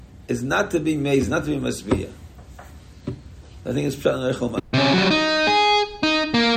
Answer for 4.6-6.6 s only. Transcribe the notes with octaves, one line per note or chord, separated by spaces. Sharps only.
C3 C#4
F#3 G3
D#4
G#4
D#4
A#3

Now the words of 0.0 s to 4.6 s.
is not to be maize, not to be masbiyah. I think it's pshat in oichel ma'at.